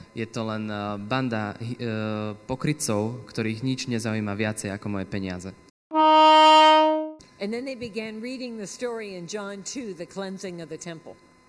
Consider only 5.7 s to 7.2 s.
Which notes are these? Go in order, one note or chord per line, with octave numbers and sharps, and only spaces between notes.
D#4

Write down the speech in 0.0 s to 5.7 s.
je to len eh, banda eh, pokrytcov, ktorých nič nezaujíma viacej ako moje peniaze.